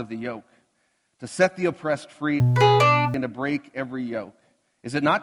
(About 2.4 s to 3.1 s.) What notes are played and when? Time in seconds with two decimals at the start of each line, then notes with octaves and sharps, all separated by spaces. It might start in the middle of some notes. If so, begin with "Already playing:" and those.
Already playing: B2
2.56 G#4 B4
2.80 D4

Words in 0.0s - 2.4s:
of the yoke, to set the oppressed free